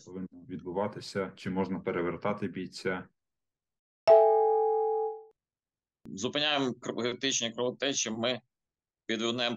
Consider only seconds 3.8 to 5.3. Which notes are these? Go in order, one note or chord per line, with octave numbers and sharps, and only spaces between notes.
A4 E5 G5 G#5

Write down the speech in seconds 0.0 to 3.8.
повинно відбуватися, чи можна перевертати бійця?